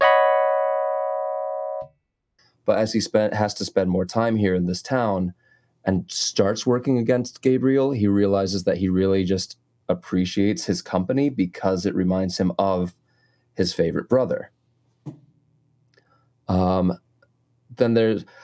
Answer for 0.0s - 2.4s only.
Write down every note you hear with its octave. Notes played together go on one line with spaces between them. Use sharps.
C#5 D#5 F#5 B5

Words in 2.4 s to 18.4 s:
But as he spent has to spend more time here in this town and starts working against gabriel he realizes that he really just appreciates his company because it reminds him of his favorite brother. Um then there's